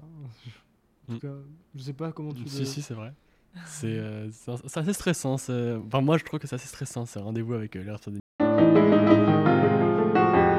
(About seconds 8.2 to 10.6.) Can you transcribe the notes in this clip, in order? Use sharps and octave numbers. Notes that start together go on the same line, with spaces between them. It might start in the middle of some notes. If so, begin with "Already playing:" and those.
A2 D4
E3 D#4
G#3 E4
G#3 D#4
E4
G#3 D#4
D#3
C3 F4
G#3
F3
A3
F3 F#4
F2 G4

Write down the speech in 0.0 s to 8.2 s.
En tout Mm. cas, je sais pas comment tu Si, le- si, c'est vrai. C'est euh, assez stressant. c'est- Enfin, moi, je trouve que c'est assez stressant, ces rendez-vous avec euh, les des